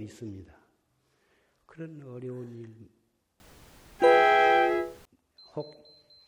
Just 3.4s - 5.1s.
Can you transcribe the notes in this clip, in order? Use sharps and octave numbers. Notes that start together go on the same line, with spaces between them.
F4 G#4 B4 E5 G5